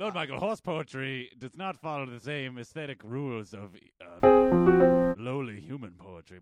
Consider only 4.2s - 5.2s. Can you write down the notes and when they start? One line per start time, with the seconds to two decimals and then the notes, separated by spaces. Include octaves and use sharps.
4.23 C4 G#4
4.52 F3
4.66 F#4
4.80 C4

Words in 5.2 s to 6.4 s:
lowly human poetry.